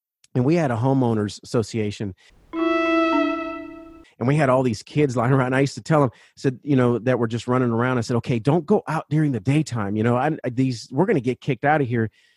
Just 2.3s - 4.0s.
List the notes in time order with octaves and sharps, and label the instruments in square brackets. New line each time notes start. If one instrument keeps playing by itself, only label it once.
[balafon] E4
[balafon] F4 [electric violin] E5
[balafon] E4
D4